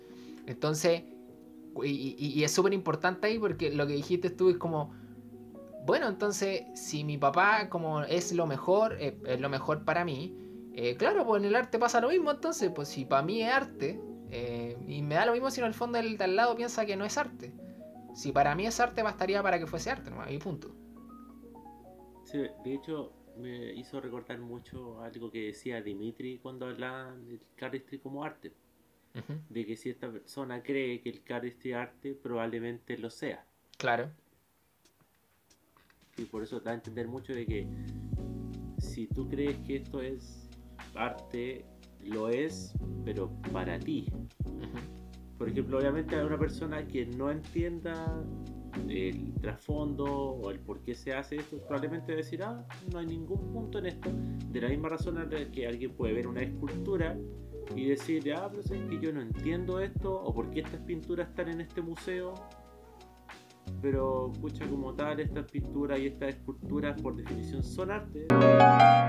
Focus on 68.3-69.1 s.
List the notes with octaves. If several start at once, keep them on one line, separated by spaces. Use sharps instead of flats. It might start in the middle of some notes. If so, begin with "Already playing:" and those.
Already playing: B2 G3 A#3 C#4
C#5 D#5
F#5 G#5
F5 G5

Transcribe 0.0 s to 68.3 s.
Entonces, y, es súper importante ahí porque lo que dijiste tú es como, bueno, entonces si mi papá como es lo mejor, eh, es lo mejor para mí, eh, claro, pues en el arte pasa lo mismo, entonces, pues si para mí es arte, eh, y me da lo mismo si en el fondo el de al lado piensa que no es arte. Si para mí es arte, bastaría para que fuese arte, ¿no? y punto. Sí, de hecho, me hizo recordar mucho algo que decía Dimitri cuando hablaba del cardistry como arte de que si esta persona cree que el cardistry es arte, probablemente lo sea. Claro. Y por eso da a entender mucho de que si tú crees que esto es arte, lo es, pero para ti. Por ejemplo, obviamente hay una persona que no entienda el trasfondo o el por qué se hace esto, probablemente decir, ah, no hay ningún punto en esto. De la misma razón que alguien puede ver una escultura y decir, ah, pero es que yo no entiendo esto, o por qué estas pinturas están en este museo. Pero, escucha, como tal, estas pinturas y estas esculturas por definición son arte.